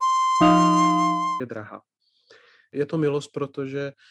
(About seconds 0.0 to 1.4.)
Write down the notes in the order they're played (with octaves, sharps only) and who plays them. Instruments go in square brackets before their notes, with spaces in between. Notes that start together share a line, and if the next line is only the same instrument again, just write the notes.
[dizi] C6
[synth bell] F3 D#4 F5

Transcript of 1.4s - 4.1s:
je drahá. Je to milost, protože